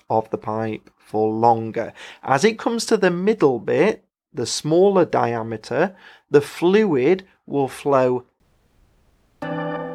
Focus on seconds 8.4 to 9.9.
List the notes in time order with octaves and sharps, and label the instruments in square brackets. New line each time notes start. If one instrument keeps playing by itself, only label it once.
[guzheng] E3 [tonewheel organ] C4 D4 D5